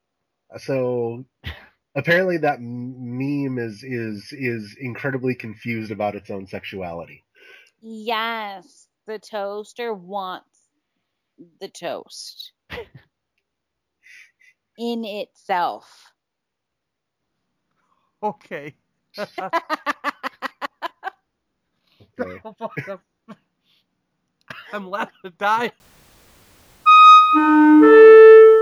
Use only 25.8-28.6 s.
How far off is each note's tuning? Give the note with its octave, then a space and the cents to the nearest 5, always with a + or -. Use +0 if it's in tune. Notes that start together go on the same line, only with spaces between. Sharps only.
D#6 +10
D#4 -40
A4 +5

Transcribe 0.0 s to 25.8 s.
So apparently that m- meme is is is incredibly confused about its own sexuality. Yes, the toaster wants the toast in itself. Okay. Okay. I'm laughing, dying.